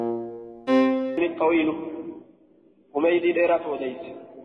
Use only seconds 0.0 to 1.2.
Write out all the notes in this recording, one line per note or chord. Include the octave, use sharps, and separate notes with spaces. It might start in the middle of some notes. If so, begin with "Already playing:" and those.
Already playing: A#2
C3 C4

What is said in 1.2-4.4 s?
الطويل حميدي ديرات وديت